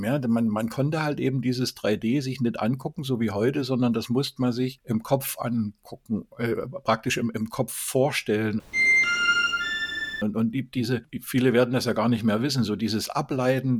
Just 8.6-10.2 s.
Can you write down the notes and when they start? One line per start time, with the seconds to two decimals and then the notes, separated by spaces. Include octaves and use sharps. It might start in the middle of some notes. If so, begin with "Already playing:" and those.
8.75 C7
9.05 F6
9.62 A6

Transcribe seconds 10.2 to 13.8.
Und, und die, diese, viele werden das ja gar nicht mehr wissen, so dieses Ableiten